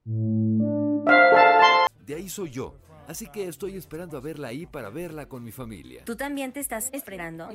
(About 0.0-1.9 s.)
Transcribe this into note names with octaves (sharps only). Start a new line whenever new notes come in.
A2
D4
C5 E5 F5
A4 F5 A5
A5 C6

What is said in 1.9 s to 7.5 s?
De ahí soy yo. Así que estoy esperando a verla ahí para verla con mi familia. ¿Tú también te estás esperando?